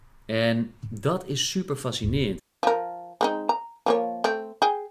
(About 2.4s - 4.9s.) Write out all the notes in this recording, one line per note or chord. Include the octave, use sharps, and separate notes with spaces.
F3 A#4
G#3 C4 D#4
A#5
F3 A#3 C#5
A3 C4
G#4 G5